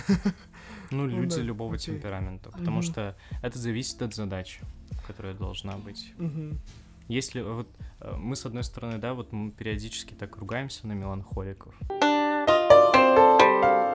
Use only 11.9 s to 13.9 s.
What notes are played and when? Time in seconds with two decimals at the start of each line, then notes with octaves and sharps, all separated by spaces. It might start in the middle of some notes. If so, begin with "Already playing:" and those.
Already playing: G4
12.02 D4
12.47 F4 D#5
12.70 D5
12.94 C4 C5
13.16 A4
13.39 G3 C5
13.63 F5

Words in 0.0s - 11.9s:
Ну, люди да, любого темперамента. Потому что это зависит от задачи, которая должна быть. Если вот э, мы, с одной стороны, да, вот мы периодически так ругаемся на меланхоликов.